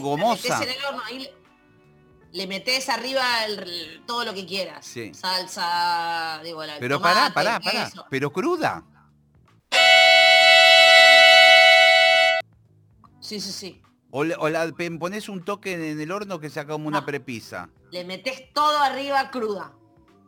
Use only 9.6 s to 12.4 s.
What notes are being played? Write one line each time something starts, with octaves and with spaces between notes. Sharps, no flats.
E5 F#5